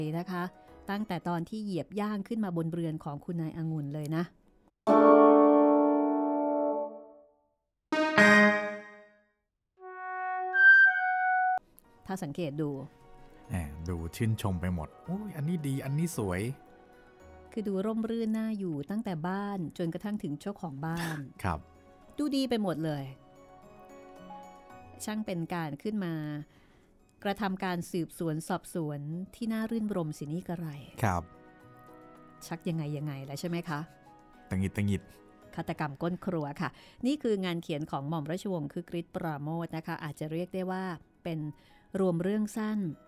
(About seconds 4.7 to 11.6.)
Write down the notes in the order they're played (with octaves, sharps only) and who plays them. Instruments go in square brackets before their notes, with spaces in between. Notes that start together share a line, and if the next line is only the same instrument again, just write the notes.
[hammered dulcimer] A3 D4 F#4 A#4
[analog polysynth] D#4
[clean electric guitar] G#3 [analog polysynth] D#6 G6 A#6
[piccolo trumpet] F#4
G6
F#5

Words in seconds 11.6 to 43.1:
ถ้าสังเกตดูแหมดูชื่นชมไปหมดอุ้ยอันนี้ดีอันนี้สวยคือดูร่มรื่นน่าอยู่ตั้งแต่บ้านจนกระทั่งถึงเจ้าของบ้าน ครับดูดีไปหมดเลยช่างเป็นการขึ้นมากระทำการสืบสวนสอบสวนที่น่ารื่นรมสินี่กระไรครับชักยังไงยังไงแล้วใช่ไหมคะตังหิดตังหิดฆาตกรรมก้นครัวค่ะนี่คืองานเขียนของหม่อมราชวงศ์คือกริชปราโมทนะคะ อาจจะเรียกได้ว่าเป็นรวมเรื่องสั้น